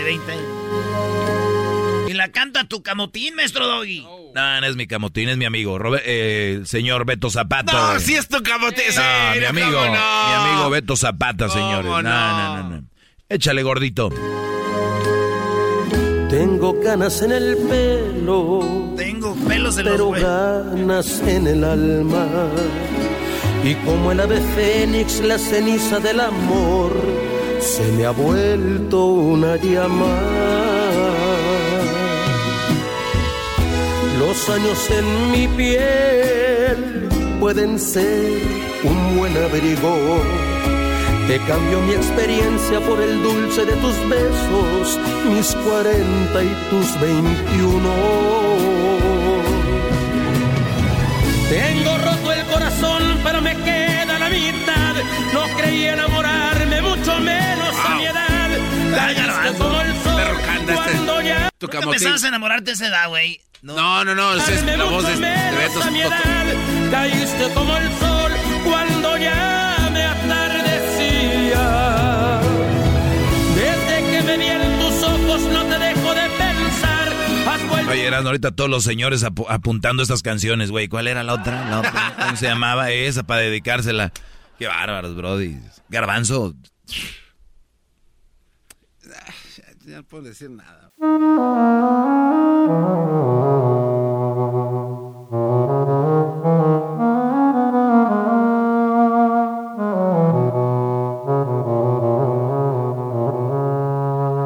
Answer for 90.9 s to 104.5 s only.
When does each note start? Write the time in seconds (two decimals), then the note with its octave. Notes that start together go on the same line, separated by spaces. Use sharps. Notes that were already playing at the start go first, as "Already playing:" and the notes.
91.00 D#4
91.19 D#4
91.38 B3
91.56 A#3
91.81 B3
92.06 C#4
92.31 D#4
92.68 E3
92.85 F#3
92.95 E3
93.06 D#3
93.24 B2
93.43 C#3
93.62 B2
95.29 A#2
95.48 B2
95.67 C#3
95.85 C#3
96.04 D#3
96.41 E3
96.59 D#3
96.96 A#3
97.15 B3
97.34 C#4
97.53 B3
97.71 B3
97.90 A#3
98.05 A#3
98.08 G#3
98.28 A#3
99.76 G#3
99.95 F#3
100.14 E3
100.32 B2
100.51 B2
101.25 C#3
101.44 B2
101.63 A#2
101.82 B2
102.00 A#2
102.18 C#3
102.25 B2
102.50 C#3
102.75 B2
102.94 B2
103.12 A#2
103.26 C#3
103.31 B2
103.50 C#3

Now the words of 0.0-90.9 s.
20? Y la canta tu camotín, maestro Doggy. No, no es mi camotín, es mi amigo, Robe- eh, el señor Beto Zapata. No, güey. si es tu camote. sí, No, mi amigo, mi amigo Beto Zapata, ¿Cómo señores. No, no, no? no. Échale, gordito. Tengo ganas en el pelo, Tengo pelos en los pero ganas en el alma. Y como el ave fénix, la ceniza del amor se me ha vuelto una llama. Los años en mi piel pueden ser un buen abrigo. Te cambio mi experiencia por el dulce de tus besos, mis 40 y tus 21. Tengo roto el corazón, pero me queda la mitad. No creí enamorarme, mucho menos a mi edad. Caíste como el sol Perro canta este. cuando ya Tu ¿Nunca camotín. empezabas a enamorarte a esa edad, güey? No, no, no, esa es la voz de, menos Beto. Caíste como el sol cuando ya me atardecía. Desde que me vi en tus ojos no te dejo de pensar. Has vuelto Oye, eran ahorita todos los señores apu- apuntando estas canciones, güey. ¿Cuál era la otra? La otra. ¿Cómo se llamaba esa para dedicársela? Qué bárbaros, brody. Garbanzo. Ya no puedo decir nada.